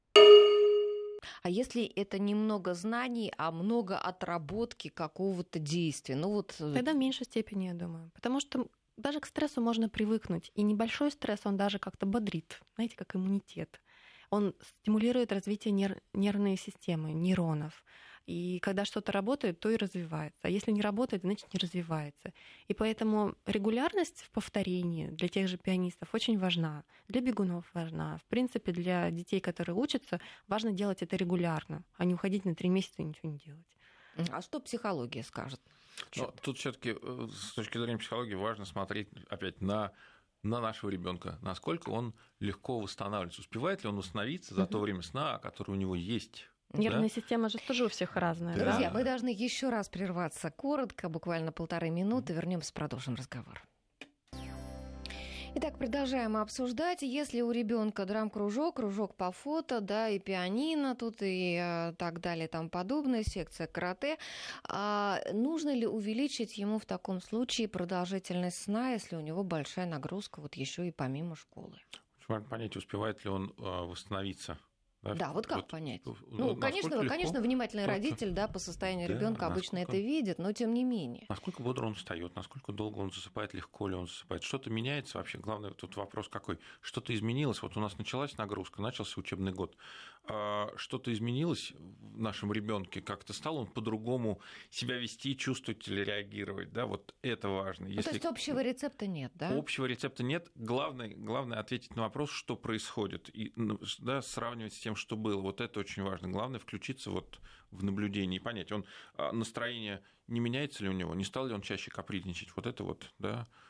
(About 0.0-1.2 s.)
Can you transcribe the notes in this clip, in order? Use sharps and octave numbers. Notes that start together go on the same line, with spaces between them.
G#4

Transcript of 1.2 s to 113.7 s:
А если это не много знаний, а много отработки какого-то действия? Ну вот... Э, Тогда в меньшей степени, я думаю. Потому что даже к стрессу можно привыкнуть. И небольшой стресс, он даже как-то бодрит, знаете, как иммунитет. Он стимулирует развитие нер- нервной системы, нейронов. И когда что-то работает, то и развивается. А если не работает, значит не развивается. И поэтому регулярность в повторении для тех же пианистов очень важна. Для бегунов важна. В принципе, для детей, которые учатся, важно делать это регулярно, а не уходить на три месяца и ничего не делать. А что психология скажет? Но тут все-таки э, с точки зрения психологии важно смотреть опять на на нашего ребенка, насколько он легко восстанавливается, успевает ли он восстановиться за то время сна, которое у него есть. Нервная да? система же тоже у всех разная. Да. Друзья, мы должны еще раз прерваться коротко, буквально полторы минуты. Вернемся, продолжим разговор. Итак, продолжаем обсуждать. Если у ребенка драм-кружок, кружок по фото, да, и пианино тут, и э, так далее, там подобное, секция карате, а нужно ли увеличить ему в таком случае продолжительность сна, если у него большая нагрузка, вот еще и помимо школы? Важно понять, успевает ли он э, восстановиться да, да вот как вот, понять? Ну, ну конечно, легко? конечно, внимательный Только... родитель, да, по состоянию да, ребенка обычно это видит, но тем не менее. Насколько бодро он встает, насколько долго он засыпает, легко ли он засыпает. Что-то меняется вообще. Главное, тут вопрос какой. Что-то изменилось. Вот у нас началась нагрузка, начался учебный год. А что-то изменилось в нашем ребенке, как-то стал он по-другому себя вести, чувствовать или реагировать. Да, вот это важно. Если... Ну, то есть общего рецепта нет, да? Общего рецепта нет. Главное, главное ответить на вопрос, что происходит, и да, сравнивать с тем, тем, что было. Вот это очень важно. Главное включиться вот в наблюдение и понять, он а, настроение не меняется ли у него, не стал ли он чаще капризничать. Вот это вот, да,